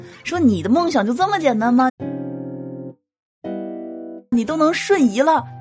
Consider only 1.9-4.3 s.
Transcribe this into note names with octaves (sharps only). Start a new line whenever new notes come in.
C3 F3 C#4 D#4
G3 B3 E4 D#5 F5